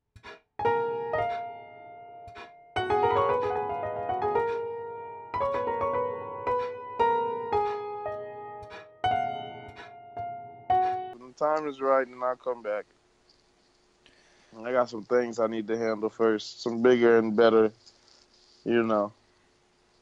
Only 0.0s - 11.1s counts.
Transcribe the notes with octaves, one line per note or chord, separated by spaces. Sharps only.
G#5
A#4 A#5
D#5
F5
F#4 F#5
G#4 G#5
A#4 A#5
B5
C#5 C#6
B4 B5
G#4 G#5
F#5
G#4 G#5
F5
D#5
F5
F#4 F#5
G#4 G#5
A#4 A#5
B5
C#5 C#6
B4 B5
A#4 A#5
C#5 C#6
B4 B5
B4 B5
A#4 A#5
G#4 G#5
D#5
F#5
F5
F5
F#4 F#5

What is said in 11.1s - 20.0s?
When the time is right, then I'll come back. I got some things I need to handle first, some bigger and better, you know.